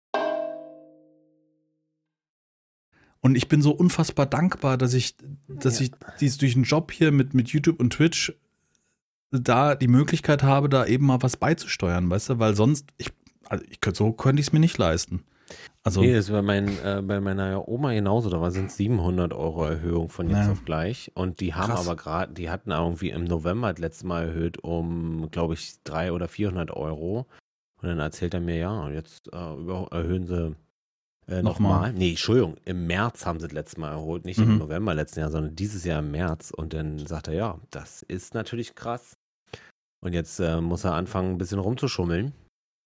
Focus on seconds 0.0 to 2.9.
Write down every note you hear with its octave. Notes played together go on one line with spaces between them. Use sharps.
D#3 C4 E4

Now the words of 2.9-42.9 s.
Und ich bin so unfassbar dankbar, dass ich, dass Ja. ich dies durch den Job hier mit, mit YouTube und Twitch da die Möglichkeit habe, da eben mal was beizusteuern, weißt du, weil sonst, ich, also ich könnte, so könnte ich es mir nicht leisten. Also, Nee, das ist bei, mein, äh, bei meiner Oma genauso. Da sind 700 Euro Erhöhung von jetzt Ja. auf gleich. Und die haben Krass. aber gerade, die hatten irgendwie im November das letzte Mal erhöht um, glaube ich, 300 oder 400 Euro. Und dann erzählt er mir, ja, jetzt äh, über, erhöhen sie äh, Nochmal. nochmal. Nee, Entschuldigung, im März haben sie das letzte Mal erholt. Nicht Mhm. im November letzten Jahr, sondern dieses Jahr im März. Und dann sagt er, ja, das ist natürlich krass. Und jetzt äh, muss er anfangen, ein bisschen rumzuschummeln.